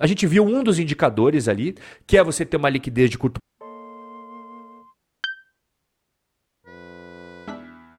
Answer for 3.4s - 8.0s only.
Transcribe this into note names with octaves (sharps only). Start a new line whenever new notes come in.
A#3 A4 C#5 D#5 C6
G6
F2 B4
E2 G#3 D4 E5 F#6 B6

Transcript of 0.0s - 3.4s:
A gente viu um dos indicadores ali, que é você ter uma liquidez de curto